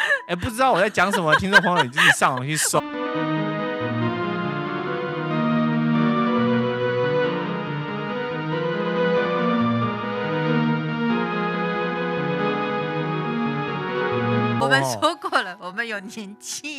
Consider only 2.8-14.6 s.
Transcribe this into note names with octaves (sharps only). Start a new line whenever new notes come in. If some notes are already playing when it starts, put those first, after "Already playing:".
Already playing: D4
B3
D#4
D#3
G#3
B3
A#2
F3 F4
G#3
D3
F#3
B3
D#3
A#3 D#5
D#3
A#3
F#3 D5
A#3
B4
B2
F#3
B3
D3
F3 A#4
G#3
D3
G#3
B3
D#3
F3 B4
G#3
B4
B3
F3 D5
A#3
D5
A#2
G#3 A#4
B3
D#3
A#3
D#3
A#3
F3 G#4
G#3
B3
F3
B3
D3
G#3 G#4
B3
D#3
F#3
A#3
D3
F#3 A#4
B3
F#4
G#4
A#2
G#3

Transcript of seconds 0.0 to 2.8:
哎，不知道我在讲什么，听众朋友你自己上网去搜。